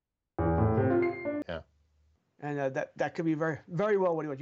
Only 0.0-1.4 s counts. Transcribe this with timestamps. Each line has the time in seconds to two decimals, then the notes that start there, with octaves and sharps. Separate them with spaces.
0.39 E2
0.58 A2
0.77 C3
0.90 F4
1.02 C7
1.25 D4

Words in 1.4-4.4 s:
Yeah. And uh, that that could be very very well what he wants.